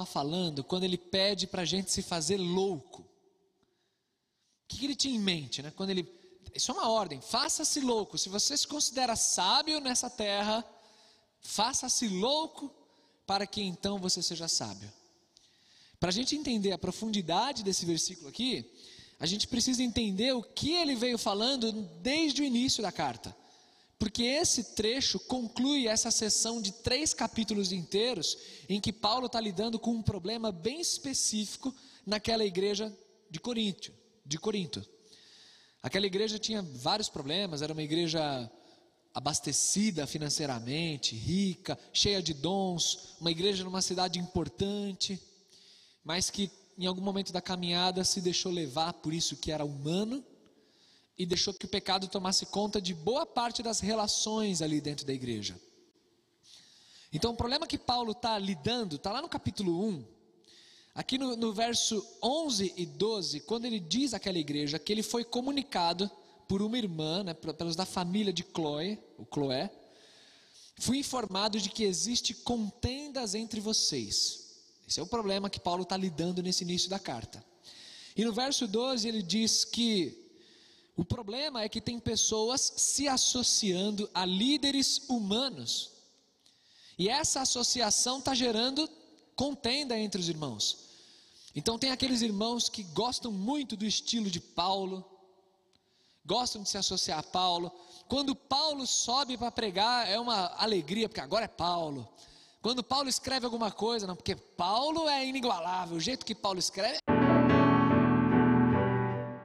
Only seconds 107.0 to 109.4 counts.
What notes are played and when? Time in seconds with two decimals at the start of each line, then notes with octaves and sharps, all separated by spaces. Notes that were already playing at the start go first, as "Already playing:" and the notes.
107.08 E2 B2 A3 D4
107.22 C#4
107.29 E4
107.35 D4
107.49 E2 B2 A3 C#4
107.90 E2 B2 A3 D4
108.31 E2 B2 A3
108.73 B2 G3 B3